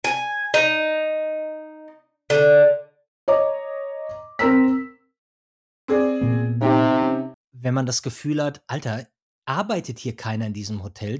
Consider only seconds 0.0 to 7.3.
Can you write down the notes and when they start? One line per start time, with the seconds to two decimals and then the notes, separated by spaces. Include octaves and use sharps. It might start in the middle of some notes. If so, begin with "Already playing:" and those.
0.04 G#5
0.54 D#4
2.30 D3
3.28 C#5 D#5 A#5 D6
4.39 C4 A#4 A#5 E6 B6
5.88 C4 G#4 D5
6.21 A#2 B3
6.61 C3 D#4 G4
7.02 C#4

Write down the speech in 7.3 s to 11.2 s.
wenn man das Gefühl hat, Alter, arbeitet hier keiner in diesem Hotel?